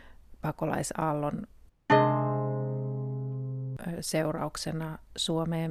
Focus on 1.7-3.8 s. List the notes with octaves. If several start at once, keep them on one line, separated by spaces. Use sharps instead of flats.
C3 G#3 C4 D4 G#4 D#5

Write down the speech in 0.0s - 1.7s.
pakolaisaallon